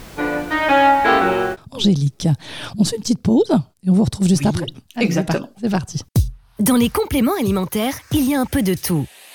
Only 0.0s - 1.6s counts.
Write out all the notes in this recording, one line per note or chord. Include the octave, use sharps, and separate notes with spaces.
D3 F3 B3 D4
D#4
C#4
G#3 A#3 B3 E4 G4 A4
A#2 F#3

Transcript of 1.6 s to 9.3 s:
Angélique. On se fait une petite pause et on vous retrouve juste oui, après. Allez, Exactement. C'est parti. Dans les compléments alimentaires, il y a un peu de tout.